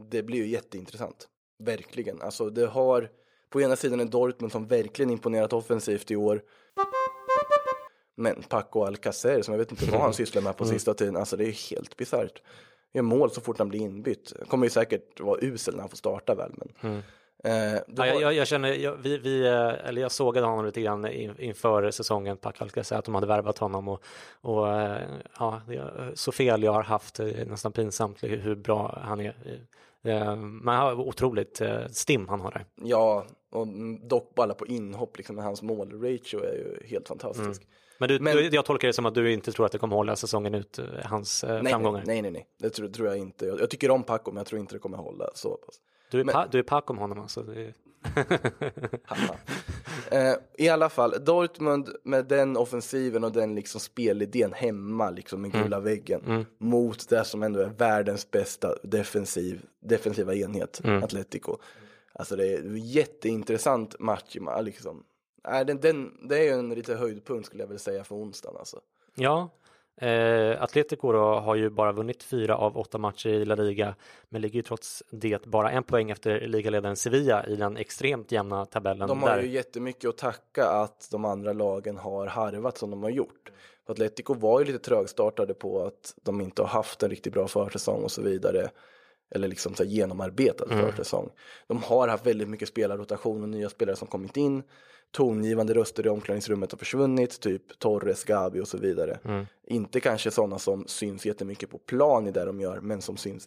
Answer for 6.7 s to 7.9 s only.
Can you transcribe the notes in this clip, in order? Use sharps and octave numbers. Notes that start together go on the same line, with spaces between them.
G4
C5
C5
D5
D5
C5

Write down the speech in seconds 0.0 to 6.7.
Det blir ju jätteintressant. Verkligen. Alltså det har på ena sidan en Dortmund som verkligen imponerat offensivt i år.